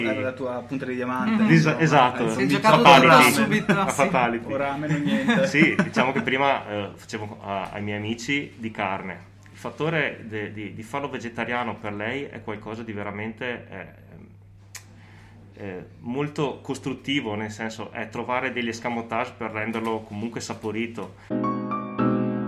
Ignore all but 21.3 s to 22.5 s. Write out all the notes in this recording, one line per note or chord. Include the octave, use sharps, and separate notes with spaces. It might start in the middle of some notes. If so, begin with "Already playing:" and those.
Already playing: B2 G#3 C4 D#4
C#6
D6
B2 G#3 C4 D#4 E6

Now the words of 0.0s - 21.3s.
tu, era la tua punta di diamante. Mm-hmm. Insomma, esatto, si è giocato tutto subito. A fatality. O ramen o niente. sì, diciamo che prima eh, facevo a, ai miei amici di carne. Il fattore de, di, di, farlo vegetariano per lei è qualcosa di veramente... Eh, eh, molto costruttivo, nel senso è trovare degli escamotage per renderlo comunque saporito.